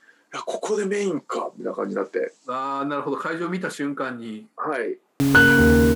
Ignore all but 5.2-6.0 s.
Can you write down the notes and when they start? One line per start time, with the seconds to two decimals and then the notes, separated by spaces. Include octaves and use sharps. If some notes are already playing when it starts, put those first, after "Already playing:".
Already playing: C#3
5.34 A#3 F#6
5.58 D#2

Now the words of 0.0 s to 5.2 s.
や、ここでメインか、みたいな感じになって、ああなるほど会場見た瞬間にはい。